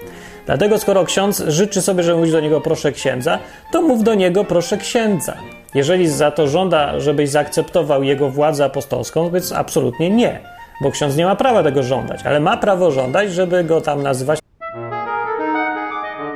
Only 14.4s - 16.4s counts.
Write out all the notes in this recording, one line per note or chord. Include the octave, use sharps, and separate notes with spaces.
E5
A#2
G#4
A#4
A4
D#4
F#5
G#4
D6
D#5
D3